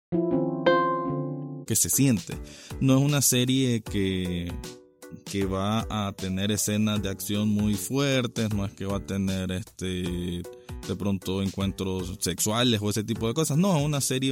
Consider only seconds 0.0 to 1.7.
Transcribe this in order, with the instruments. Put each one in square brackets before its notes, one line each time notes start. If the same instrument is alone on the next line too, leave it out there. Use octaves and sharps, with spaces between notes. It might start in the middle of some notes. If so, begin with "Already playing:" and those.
[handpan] F3 E4
D#3 C4 C#4
[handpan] C#4 F4 [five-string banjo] C5
[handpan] D3 C4 C#4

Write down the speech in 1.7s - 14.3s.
que se siente. No es una serie que, que va a tener escenas de acción muy fuertes, no es que va a tener este de pronto encuentros sexuales o ese tipo de cosas. No, es una serie